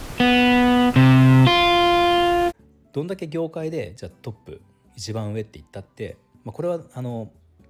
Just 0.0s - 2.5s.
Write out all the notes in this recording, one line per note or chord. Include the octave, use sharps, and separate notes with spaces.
B3
C3
F4